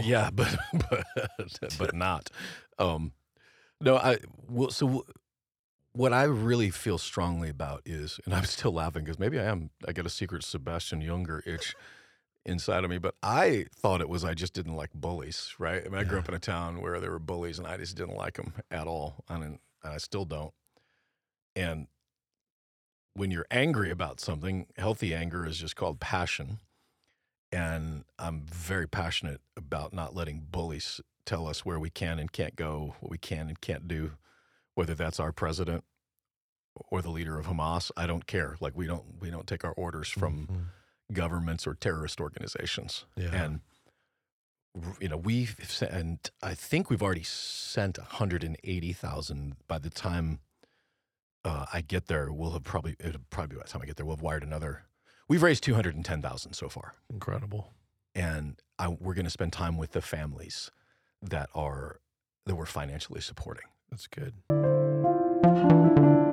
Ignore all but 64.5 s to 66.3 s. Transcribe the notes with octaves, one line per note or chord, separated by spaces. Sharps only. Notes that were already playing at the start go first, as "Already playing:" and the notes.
Already playing: D3 E4 D5
C5
F4
F3 F4
D4
E3
E4
D3
D4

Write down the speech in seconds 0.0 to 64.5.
yeah, but but but not. Um, no, I well, so what I really feel strongly about is, and I'm still laughing because maybe I am. I get a secret Sebastian Junger itch inside of me, but I thought it was I just didn't like bullies. Right? I mean, I grew up in a town where there were bullies, and I just didn't like them at all, and, and I still don't. And when you're angry about something, healthy anger is just called passion. And I'm very passionate about not letting bullies tell us where we can and can't go, what we can and can't do, whether that's our president or the leader of Hamas. I don't care. Like we don't we don't take our orders from Mhm. governments or terrorist organizations. Yeah. And you know, we've sent, and I think we've already sent 180,000 by the time uh, I get there. We'll have probably, it'll probably be by the time I get there, we'll have wired another. We've raised 210,000 so far. incredible. And I, we're going to spend time with the families that are, that we're financially supporting That's good.